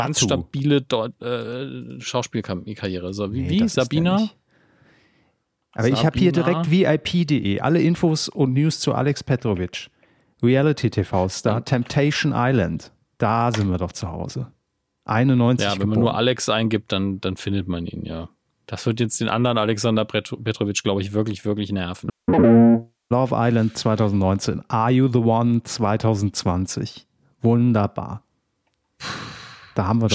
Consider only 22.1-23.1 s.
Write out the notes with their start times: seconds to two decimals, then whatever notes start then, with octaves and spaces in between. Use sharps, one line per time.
22.28 F#2
22.33 E3
22.38 F#2
22.43 A#2